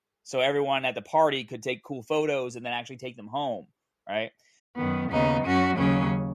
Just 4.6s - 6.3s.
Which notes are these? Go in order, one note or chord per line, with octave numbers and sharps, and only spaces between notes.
F#2 D#3 B3
D#2 C#3 B3 D#4
F#2 F#3 C#4 F#4
D#2 C#3 F#3 C#4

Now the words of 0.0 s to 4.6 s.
So everyone at the party could take cool photos and then actually take them home, right?